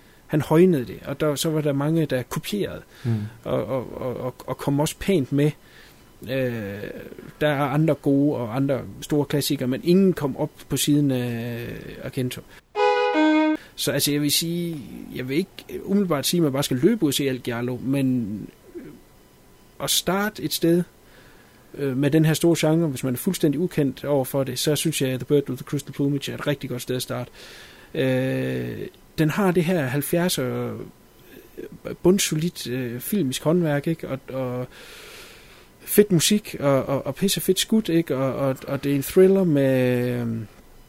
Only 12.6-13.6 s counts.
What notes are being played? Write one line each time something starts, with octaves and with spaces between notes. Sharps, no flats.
G#4 B4
D#4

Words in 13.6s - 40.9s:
Så altså, jeg vil sige, jeg vil ikke umiddelbart sige, at man bare skal løbe ud og se alt Giallo, men øh, at starte et sted øh, med den her store genre, hvis man er fuldstændig ukendt over for det, så synes jeg, at The Bird with the Crystal Plumage er et rigtig godt sted at starte. Øh, den har det her 70'er øh, bundsolidt øh, filmisk håndværk, ikke? Og, og fedt musik, og, og, og pisse fedt skud, ikke? Og, og, og det er en thriller med, øh,